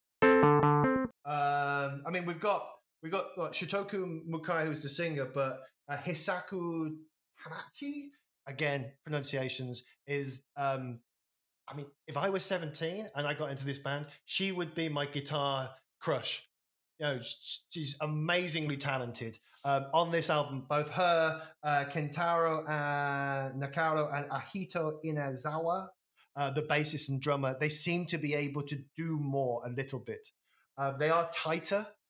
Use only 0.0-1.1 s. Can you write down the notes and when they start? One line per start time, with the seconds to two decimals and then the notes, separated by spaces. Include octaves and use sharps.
0.22 C4 A4
0.43 D3
0.63 D3
0.84 C4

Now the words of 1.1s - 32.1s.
Um, I mean, we've got we got like Shutoku Mukai, who's the singer, but uh, Hisaku Hamachi, again pronunciations is. Um, I mean, if I was seventeen and I got into this band, she would be my guitar crush you know, she's amazingly talented. Um, on this album, both her, uh, Kentaro and Nakaro and Ahito Inazawa, uh, the bassist and drummer, they seem to be able to do more a little bit. Uh, they are tighter.